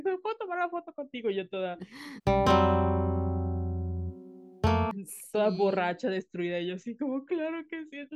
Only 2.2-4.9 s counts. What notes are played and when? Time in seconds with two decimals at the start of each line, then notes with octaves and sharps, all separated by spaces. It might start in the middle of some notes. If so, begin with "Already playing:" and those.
2.27 B1 G3 G#3 C#4
2.46 F2 F#3 G3 C4
4.64 F2 F3 F#3 A3 A#3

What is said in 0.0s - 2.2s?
dijo, ¿puedo tomar una foto contigo? Y yo toda,